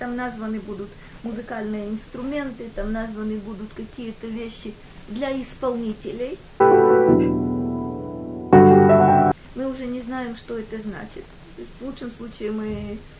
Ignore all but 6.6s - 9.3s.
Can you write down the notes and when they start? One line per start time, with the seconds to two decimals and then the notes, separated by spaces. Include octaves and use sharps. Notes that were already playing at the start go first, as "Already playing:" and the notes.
Already playing: A2 G4 A4 B4
6.71 F#4
6.89 F#4
7.08 E2 B2 F#3 B3 D4 E4
8.53 G2 D3 F#3 F#4
8.71 G4
8.89 E5
9.00 F#5
9.08 G5